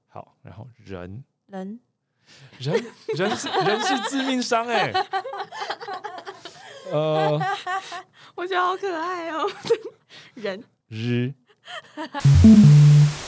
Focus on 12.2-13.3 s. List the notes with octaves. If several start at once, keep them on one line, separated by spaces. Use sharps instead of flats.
C#3
F2
A3
G#3
D3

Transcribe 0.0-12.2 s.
好，然后人人。人人是人是致命伤哎、呃，我觉得好可爱哦，人。日